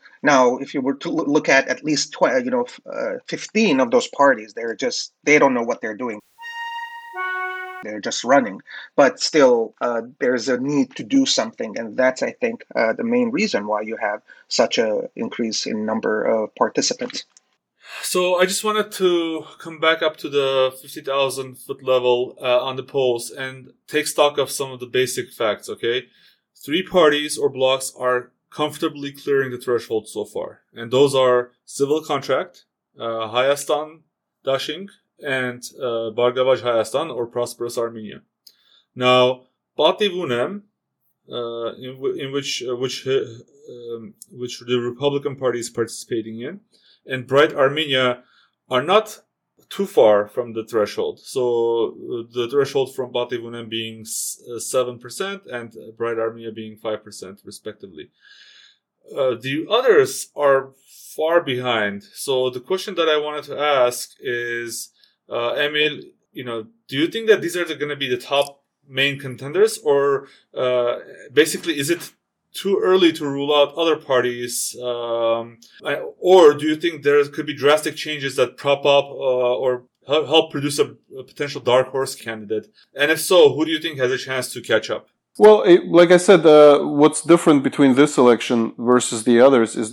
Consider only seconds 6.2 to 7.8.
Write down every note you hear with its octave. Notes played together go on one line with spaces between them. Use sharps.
A#5
F#4